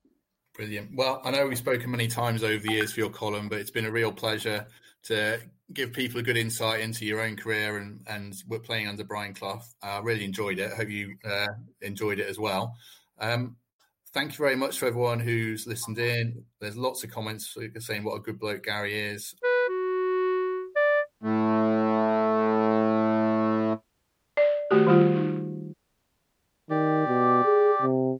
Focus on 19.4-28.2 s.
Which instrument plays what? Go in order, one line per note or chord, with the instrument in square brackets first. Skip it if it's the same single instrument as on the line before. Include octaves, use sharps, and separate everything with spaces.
[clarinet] B4
F#4
D5
[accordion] A2 A3
[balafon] D5
D#3 A3 F#4 G4
D#3 G3 F4
D#4
[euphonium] D#3 [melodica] G4 D5
[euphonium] B2
G#4
C3